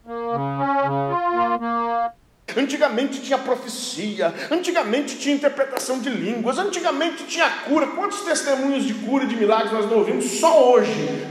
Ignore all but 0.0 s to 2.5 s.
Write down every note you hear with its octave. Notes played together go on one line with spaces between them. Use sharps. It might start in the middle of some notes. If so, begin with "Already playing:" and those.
A#3
C#3
C#4
C#3
F4
A#3
A#3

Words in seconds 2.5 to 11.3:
Antigamente tinha profecia. Antigamente tinha interpretação de línguas. Antigamente tinha cura. Quantos testemunhos de cura e de milagres nós não ouvimos só hoje?